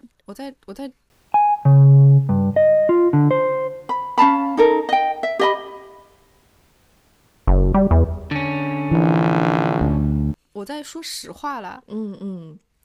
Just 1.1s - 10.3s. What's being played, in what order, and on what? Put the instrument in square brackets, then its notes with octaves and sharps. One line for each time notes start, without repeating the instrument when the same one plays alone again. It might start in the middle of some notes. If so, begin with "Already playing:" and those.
[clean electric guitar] G#5
C#3
G2
D#5
F4
D3
C5
[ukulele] B5
C#4 F5 A5 B5
D#4 A4 A#4
D#5 G5
E5
G4 D#5 B5
[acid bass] F#1
G3
E2
[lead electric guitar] D3 C#4
[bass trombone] A#1 [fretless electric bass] E3
[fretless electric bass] D2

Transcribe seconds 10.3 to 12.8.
我在说实话啦，嗯嗯，